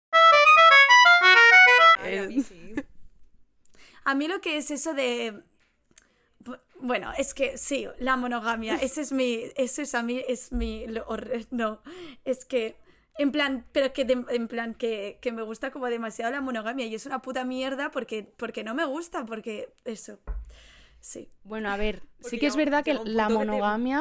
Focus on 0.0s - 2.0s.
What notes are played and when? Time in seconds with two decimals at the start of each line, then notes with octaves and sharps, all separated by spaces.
0.13 E5
0.32 D5
0.45 D#6
0.57 E5
0.70 C#5
0.89 B5
1.05 F5
1.22 F#4
1.35 A#4
1.51 F#5
1.67 B4
1.79 E5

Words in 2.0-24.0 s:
Ay, a eh, mí sí. A mí lo que es eso de... Bu- Bueno, es que sí, la monogamia, ese es mi, ese es a mí, es mi, lo no, es que, en plan, pero que, de- en plan, que, que me gusta como demasiado la monogamia y es una puta mierda porque, porque no me gusta, porque eso, sí. Bueno, a ver, Porque sí que es verdad que la te- monogamia...